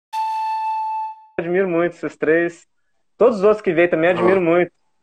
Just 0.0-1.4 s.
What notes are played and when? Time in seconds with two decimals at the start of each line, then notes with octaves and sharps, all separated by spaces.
0.13 A5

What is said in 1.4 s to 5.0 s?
admiro muito, esses três. Todos os outros que veio também eu admiro muito.